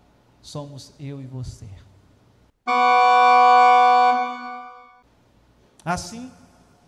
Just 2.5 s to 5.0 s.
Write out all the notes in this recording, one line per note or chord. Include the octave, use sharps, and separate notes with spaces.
B3 F#5 C#6 D6 F#6